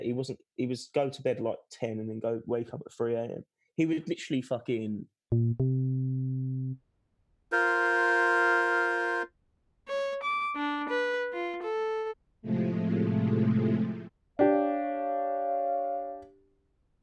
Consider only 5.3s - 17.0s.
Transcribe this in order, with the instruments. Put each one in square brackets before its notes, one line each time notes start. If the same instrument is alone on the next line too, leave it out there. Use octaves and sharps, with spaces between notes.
[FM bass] A#2
C3
[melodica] F4 A#4 C5
[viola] C#5
D6
D4
B4
F4
A4
[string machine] A2 C3 F3 G#3 A3
[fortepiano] D4 G4 [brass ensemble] C#5 F5